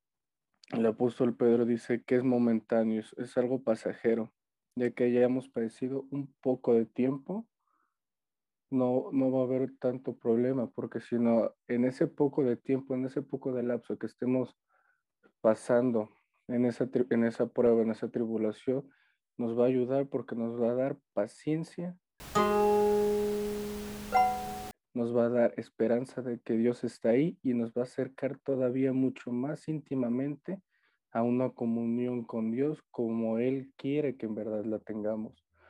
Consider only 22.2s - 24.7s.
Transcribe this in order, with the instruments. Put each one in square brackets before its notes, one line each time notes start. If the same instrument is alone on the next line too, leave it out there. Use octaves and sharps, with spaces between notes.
[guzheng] G#3 [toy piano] F#4 G#4 D#6
[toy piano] B4 F#5 B5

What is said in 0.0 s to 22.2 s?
el apóstol Pedro dice que es momentáneo, es, algo pasajero, de que hayamos padecido un poco de tiempo no, no va a haber tanto problema, porque si no, en ese poco de tiempo, en ese poco de lapso que estemos pasando en esa, en esa prueba, en esa tribulación, nos va a ayudar porque nos va a dar paciencia,